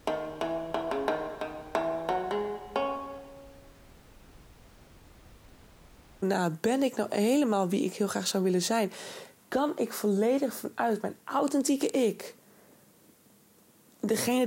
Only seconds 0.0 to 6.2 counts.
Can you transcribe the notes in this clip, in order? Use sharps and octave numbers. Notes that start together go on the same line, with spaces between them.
D#3
E3
E3
C#3
D#3
D#3
E3
F#3
G#3
C#4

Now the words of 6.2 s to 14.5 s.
na. Ben ik nou helemaal wie ik heel graag zou willen zijn? Kan ik volledig vanuit mijn authentieke ik, degene